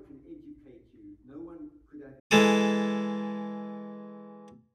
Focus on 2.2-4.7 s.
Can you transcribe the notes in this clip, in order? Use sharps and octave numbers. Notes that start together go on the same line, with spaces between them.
E3 G#3 A4 D#6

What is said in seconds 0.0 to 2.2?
can educate you, no one could have